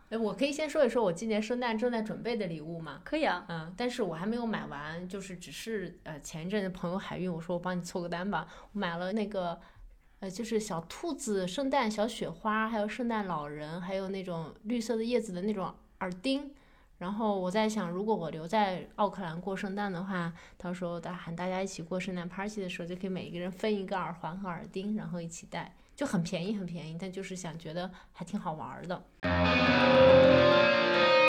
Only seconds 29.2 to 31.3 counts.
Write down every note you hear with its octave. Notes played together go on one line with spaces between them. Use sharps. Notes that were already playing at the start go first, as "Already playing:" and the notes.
F2 D#5
B3
C#3 C#5
C5
F2
C5
C3 C#5
D5
F3
D5
A#3 C#5
F3
D#4 C5